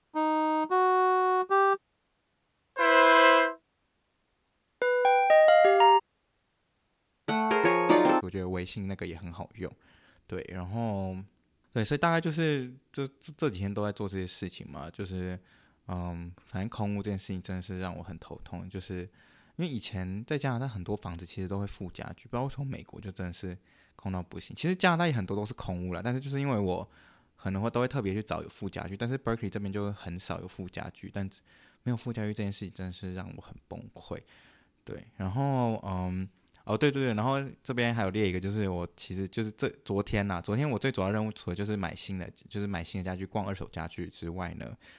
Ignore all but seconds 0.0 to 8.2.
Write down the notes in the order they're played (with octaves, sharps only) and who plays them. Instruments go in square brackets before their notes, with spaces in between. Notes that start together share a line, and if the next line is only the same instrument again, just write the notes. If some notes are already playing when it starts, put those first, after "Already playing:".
[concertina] D#4
F#4
G4
[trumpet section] E4 B4 C5
[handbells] B4
G5
D#5
F5
G4
A#5
[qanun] A3 F#5
G#4 A#4 C5
F3 C#5 G#5
F#3 D#4 F4 D5
C4 A4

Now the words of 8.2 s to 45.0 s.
我觉得微信那个也很好用，对，然后对，所以大概就是这这这几天都在做这些事情嘛，就是。嗯，反正空屋这件事情真的是让我很头痛，就是因为以前在加拿大很多房子其实都会附家具，不知道为什么美国就真的是空到不行。其实加拿大也很多都是空屋啦，但是就是因为我 可能会都会特别去找有附家具，但是 Berkeley 这边就很少有附家具，但 没有附家具这件事情真的是让我很崩溃。对，然后嗯，哦对对对，然后这边还有列一个，就是我其实就是这昨天呐，昨天我最主要任务除了就是买新的，就是买新的家具，逛二手家具之外呢。